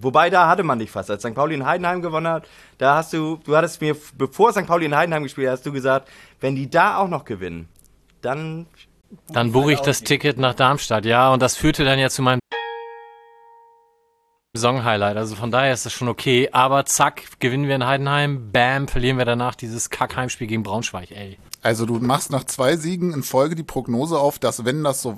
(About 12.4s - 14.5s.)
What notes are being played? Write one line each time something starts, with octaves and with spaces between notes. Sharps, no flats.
A#4 G#5 A#5